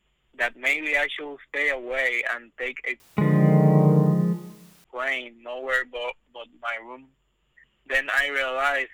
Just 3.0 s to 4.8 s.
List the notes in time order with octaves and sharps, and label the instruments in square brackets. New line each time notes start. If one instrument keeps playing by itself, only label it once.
[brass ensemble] D3 D#3 [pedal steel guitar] F3 G#3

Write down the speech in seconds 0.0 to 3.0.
that maybe I should stay away and take a